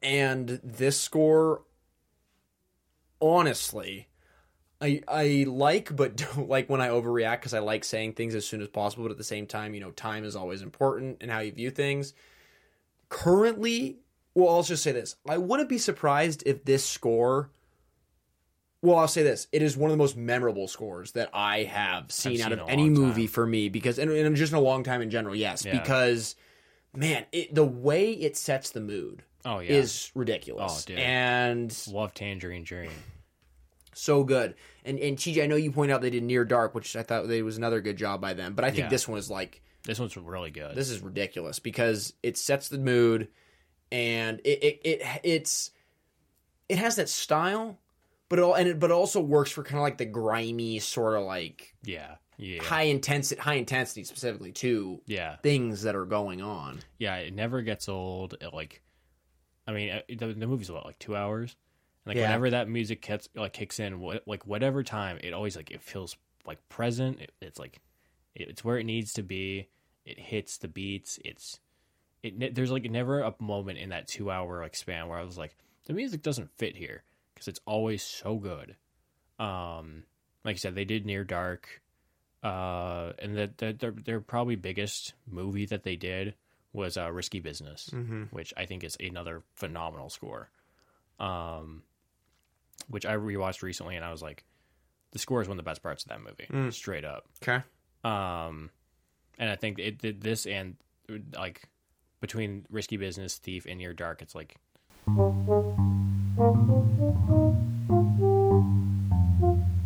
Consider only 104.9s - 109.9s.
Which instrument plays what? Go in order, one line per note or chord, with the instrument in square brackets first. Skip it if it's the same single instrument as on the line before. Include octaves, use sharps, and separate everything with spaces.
[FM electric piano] G#2
[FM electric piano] G2 [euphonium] G3
[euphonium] G#3
[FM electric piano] G2
[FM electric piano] G#2 [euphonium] A#3
[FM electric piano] A#2
[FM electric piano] G#2 [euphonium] C4
[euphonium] D4
[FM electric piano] F2
G2
G#2
[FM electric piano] A#2 [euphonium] D#4
[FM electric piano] G#2 [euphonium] F4
[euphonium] G4
[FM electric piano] G2
F2
[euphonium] F4